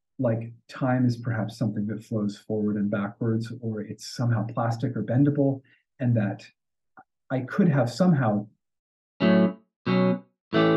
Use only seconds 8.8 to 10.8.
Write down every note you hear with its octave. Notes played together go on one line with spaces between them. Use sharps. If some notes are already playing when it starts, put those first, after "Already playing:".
A2 F#3 A3 C#4
B2 F#3 C#4
A2 E3 A3 C#4 G4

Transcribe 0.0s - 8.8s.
like time is perhaps something that flows forward and backwards, or it's somehow plastic or bendable, and that I could have somehow